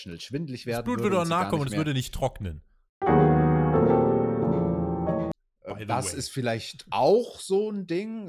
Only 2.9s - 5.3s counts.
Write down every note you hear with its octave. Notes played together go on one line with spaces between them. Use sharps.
G4
D#2 D#3 F#3 B3 F#4 G#4
A#2 F#3 A3 C4 A4
A#4
G4 A4
E2 C#3 F3 A3
E3 A3 C#5 D#5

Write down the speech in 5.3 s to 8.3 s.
Äh, das ist vielleicht auch so ein Ding.